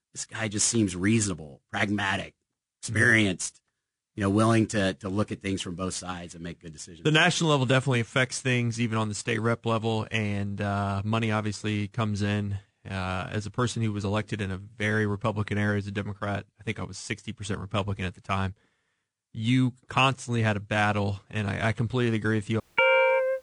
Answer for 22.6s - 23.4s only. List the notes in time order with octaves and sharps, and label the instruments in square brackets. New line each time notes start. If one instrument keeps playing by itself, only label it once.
[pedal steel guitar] A#4 [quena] C5